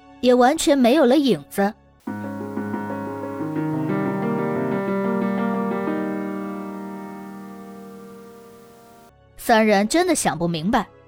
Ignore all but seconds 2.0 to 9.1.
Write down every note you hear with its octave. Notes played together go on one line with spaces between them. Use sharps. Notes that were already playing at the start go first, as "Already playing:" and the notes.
G#2
C#4
G#3
G#2
G#2
C#4
G#3
C#4
D#3
D#3
C3
G3
D#3
A#3
G3
C3
G3
G3
A#3
G3
A#3
A#3
G3
D#4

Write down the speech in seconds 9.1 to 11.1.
三人真的想不明白，